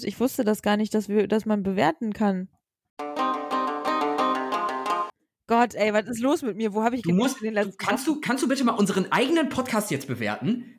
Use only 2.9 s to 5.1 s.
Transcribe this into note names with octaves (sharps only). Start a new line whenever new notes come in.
D3
G3 C4 D#4
D3
G3 C4 D#4
D3
G3 C4 D#4
D3
G3 C4 D#4
C3
F3 G#3
C3
F3 G#3